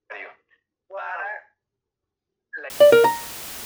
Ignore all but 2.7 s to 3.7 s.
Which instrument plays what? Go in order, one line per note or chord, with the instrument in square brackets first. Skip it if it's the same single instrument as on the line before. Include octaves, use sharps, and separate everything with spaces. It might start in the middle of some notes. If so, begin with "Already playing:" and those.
[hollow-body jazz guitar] D5
A#4
A#5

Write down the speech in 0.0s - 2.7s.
para la